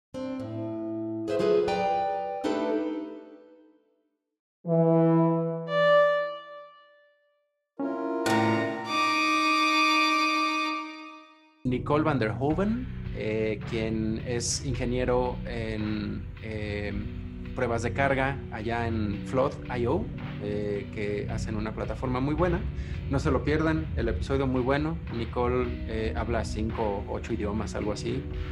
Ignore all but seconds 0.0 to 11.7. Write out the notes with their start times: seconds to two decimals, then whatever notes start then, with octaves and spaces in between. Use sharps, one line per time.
0.14 C4 D4
0.40 A2
1.28 G#4 B4 C5 E5
1.39 F#3 F4 G#4 A4 B4
1.68 B4 D5 G5 A#5
2.44 A3 D4 D#4 G4 A4 B4
4.66 E3
5.69 D5
7.79 C#4 E4 F4 A#4
8.26 A2 D3 A#5
8.87 D#4 D6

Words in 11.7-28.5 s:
Nicole van der Hoven, eh, quien es ingeniero en eh, pruebas de carga allá en Flood.io, eh, que hacen una plataforma muy buena. No se lo pierdan, el episodio muy bueno. Nicole eh, habla cinco, ocho idiomas, algo así.